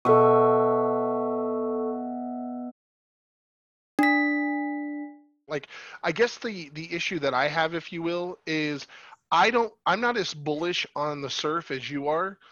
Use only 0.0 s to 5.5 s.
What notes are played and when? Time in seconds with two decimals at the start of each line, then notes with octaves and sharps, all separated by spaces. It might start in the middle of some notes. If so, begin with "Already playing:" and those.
0.05 B2 A4 E5 C#6
3.99 D4 B6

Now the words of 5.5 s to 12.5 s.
Like, I guess the the issue that I have, if you will, is I don't, I'm not as bullish on the surf as you are.